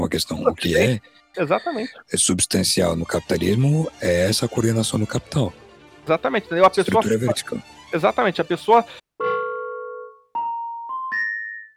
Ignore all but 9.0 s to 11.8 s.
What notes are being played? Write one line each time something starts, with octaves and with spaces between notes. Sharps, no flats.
A4 B4 C#6 F6
A#5
C6
A6 A#6